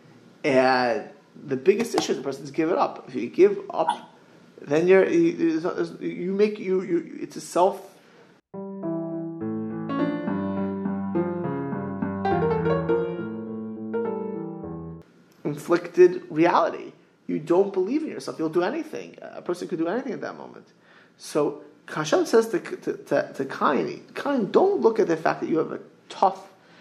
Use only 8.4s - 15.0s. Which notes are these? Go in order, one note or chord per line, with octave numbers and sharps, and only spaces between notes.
G3
E3 E4
E3
A2
E3
C#4
F3 D4
G2
G3
G2
F3
C#3
G2
G2
G4
E2 F4
A#4
A4
E3 A#4
C#5
F3 A#4
A2
A2
A2
A#4
G3 A4
E3
E2